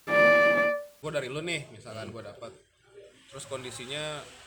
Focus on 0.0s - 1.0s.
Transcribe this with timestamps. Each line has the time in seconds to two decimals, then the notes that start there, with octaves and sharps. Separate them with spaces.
0.10 D5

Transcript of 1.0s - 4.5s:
gue dari lu nih misalkan gue dapat terus kondisinya